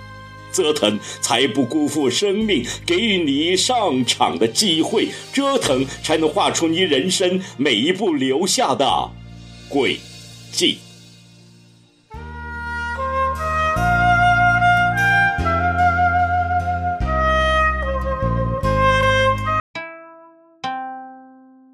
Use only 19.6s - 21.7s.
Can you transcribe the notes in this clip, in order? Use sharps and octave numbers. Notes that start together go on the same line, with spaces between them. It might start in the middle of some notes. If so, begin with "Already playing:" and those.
E4
C4